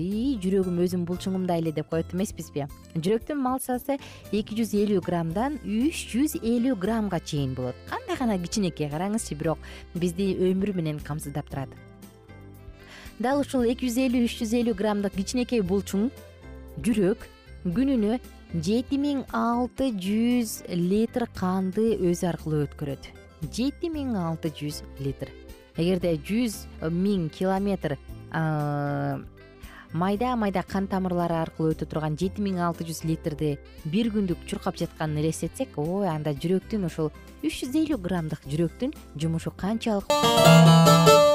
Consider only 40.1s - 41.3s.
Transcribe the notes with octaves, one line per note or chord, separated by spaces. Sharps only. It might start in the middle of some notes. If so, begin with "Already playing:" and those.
Already playing: D4
A#3
E5
E3 F5
E3
D4 A4
D4 A4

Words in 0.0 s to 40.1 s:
ии жүрөгүм өзүмдүн булчуңумдай эле деп коет эмеспизби? Жүрөктүн массасы эки жүз элүү граммдан үч жүз элүү граммга чейин болот. Кандай гана кичинекей караңызчы бирок бизди өмүр менен камсыздап турат. Дал ушул эки жүз элүү үч жүз элүү граммдык кичинекей булчуң жүрөк күнүнө жети миң алты жүз литр канды өзү аркылуу өткөрөт. Жети миң алты жүз литр эгерде жүз миң километр майда майда кан тамырлары аркылуу өтө турган жети миң алты жүз литрди бир күндүк чуркап жатканын элестетсек ой анда жүрөктүн ушул үч жүз элүү граммдык жүрөктүн жумушу канчалык